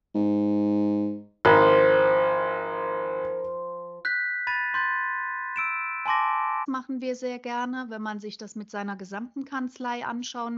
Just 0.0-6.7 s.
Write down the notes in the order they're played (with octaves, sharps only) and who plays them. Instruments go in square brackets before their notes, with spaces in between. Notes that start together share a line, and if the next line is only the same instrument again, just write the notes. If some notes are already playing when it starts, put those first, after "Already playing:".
[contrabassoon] G#2
[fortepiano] G#1 [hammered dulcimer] F3 [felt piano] A#4
[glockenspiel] F#6 G6 B6
B5 A6 D#7
C6 G6 A6
E6 D7 E7
G#5 A5 C6 D6 A#6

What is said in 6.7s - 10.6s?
machen wir sehr gerne, wenn man sich das mit seiner gesamten Kanzlei anschauen